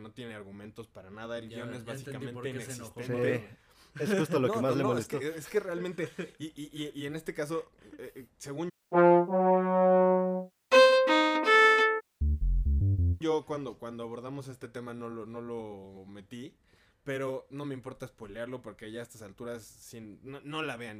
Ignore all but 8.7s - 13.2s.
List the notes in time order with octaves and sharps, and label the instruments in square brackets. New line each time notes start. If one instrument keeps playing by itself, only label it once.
[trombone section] F3
F#3
[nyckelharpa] C5
D#4
A4
[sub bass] D2
F1
C#2
G2
F2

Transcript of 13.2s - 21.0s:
yo, cuando, cuando abordamos este tema no lo, no lo metí, pero no me importa spoilearlo porque ya a estas alturas sin, no, no la vean.